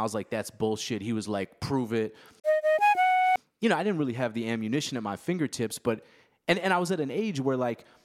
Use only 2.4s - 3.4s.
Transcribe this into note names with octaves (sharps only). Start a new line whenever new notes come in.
D#5
D#5
G#5
F#5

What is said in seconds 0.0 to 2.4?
I was like, that's bullshit. He was like, prove it.